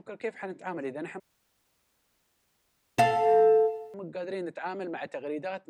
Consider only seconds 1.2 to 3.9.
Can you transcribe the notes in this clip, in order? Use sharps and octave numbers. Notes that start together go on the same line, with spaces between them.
A4 F5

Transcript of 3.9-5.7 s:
مو قادرين نتعامل مع تغريدات